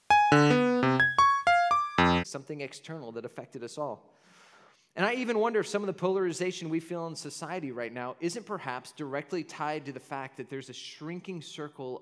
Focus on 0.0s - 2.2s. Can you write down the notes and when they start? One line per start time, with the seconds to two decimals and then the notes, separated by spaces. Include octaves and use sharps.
0.10 G#5
0.32 D3
0.50 B3
0.83 C3
1.00 G#6
1.19 C#6
1.47 F5
1.71 D6
1.98 F2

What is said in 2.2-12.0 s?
something external that affected us all. And I even wonder if some of the polarization we feel in society right now isn't perhaps directly tied to the fact that there's a shrinking circle